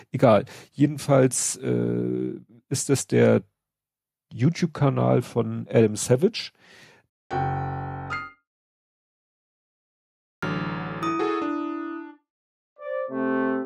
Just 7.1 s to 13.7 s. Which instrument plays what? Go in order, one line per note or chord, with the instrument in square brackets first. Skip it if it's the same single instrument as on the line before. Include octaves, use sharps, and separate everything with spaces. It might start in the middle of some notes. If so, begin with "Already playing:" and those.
[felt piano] F#1 F#4 G5
D#6 F6 C7
[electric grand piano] A1 D3 F#3 [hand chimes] F6
[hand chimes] E4 D#6
[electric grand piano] F#4 G#4 A4
D4
[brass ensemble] C5 D5
C3 A3